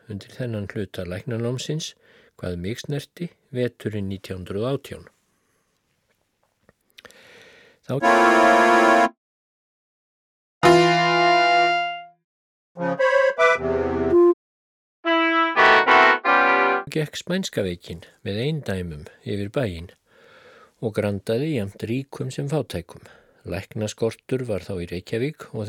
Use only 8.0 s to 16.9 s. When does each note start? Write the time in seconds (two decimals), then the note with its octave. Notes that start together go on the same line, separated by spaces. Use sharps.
8.02 A3 A#3 C4 E4 F4 C#5
10.63 E3 F4 F5
12.78 C#3 F3
12.99 C5 C#5 B5
13.39 B4 E5 D6
13.56 E2 C3
14.11 F4
15.05 E4
15.56 A2 D#3 A3 B3 F#4 G4
15.86 A3 B3 C4 E4 F#4 A#4
16.25 G3 B3 C#4 F4 G4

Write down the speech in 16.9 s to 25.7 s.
gekk spænska veikin með einn dæmum yfir bæin og grandaði jæmt ríkum sem fátækum. Læknaskortur var þá í Reykjavík og